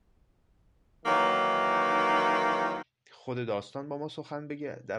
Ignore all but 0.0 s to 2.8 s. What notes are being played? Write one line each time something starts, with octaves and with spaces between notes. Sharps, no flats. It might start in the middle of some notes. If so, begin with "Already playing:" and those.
D#3 E3 F#3 A#3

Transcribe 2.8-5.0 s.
خود داستان با ما سخن بگه. در